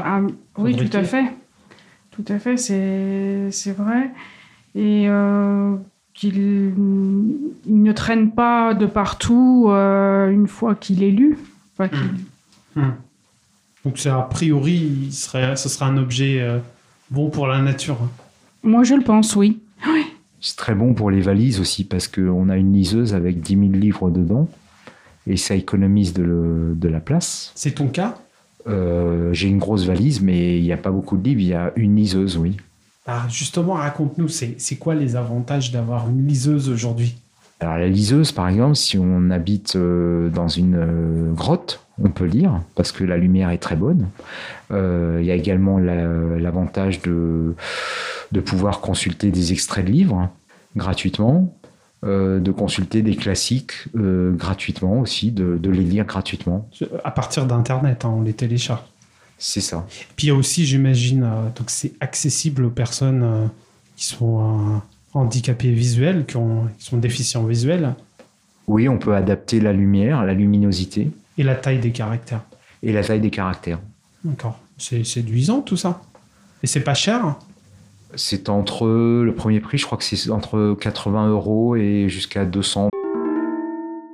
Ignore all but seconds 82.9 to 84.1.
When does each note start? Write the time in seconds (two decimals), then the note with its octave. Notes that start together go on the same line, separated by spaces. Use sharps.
82.93 G4
83.04 E4
83.14 A#3
83.25 D#4
83.36 E4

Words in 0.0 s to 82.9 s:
ah, oui, tout à fait. Tout à fait, c'est c'est vrai. Et euh, qu'il il ne traîne pas de partout euh, une fois qu'il est lu. Enfin, qu'il- Hmm. Donc c'est a priori, il serait, ce serait un objet euh, bon pour la nature. Moi, je le pense, oui. C'est très bon pour les valises aussi parce qu'on a une liseuse avec 10 000 livres dedans et ça économise de, le- de la place. C'est ton cas? Euh, J'ai une grosse valise, mais il n'y a pas beaucoup de livres. Il y a une liseuse, oui. Ah, Justement, raconte-nous, c'est c'est quoi les avantages d'avoir une liseuse aujourd'hui? Alors la liseuse, par exemple, si on habite euh, dans une euh, grotte, on peut lire parce que la lumière est très bonne. Euh, Il y a également la- l'avantage de, de pouvoir consulter des extraits de livres gratuitement, de consulter des classiques gratuitement aussi, de, de les lire gratuitement. À partir d'Internet, hein, on les télécharge. C'est ça. Puis il y a aussi, j'imagine, euh, donc c'est accessible aux personnes euh, qui sont euh, handicapées visuelles, qui, ont, qui sont déficients visuels, Oui, on peut adapter la lumière, la luminosité et la taille des caractères. et la taille des caractères. D'accord. C'est séduisant tout ça. Et c'est pas cher C'est entre le premier prix, je crois que c'est entre 80 euros et jusqu'à 200,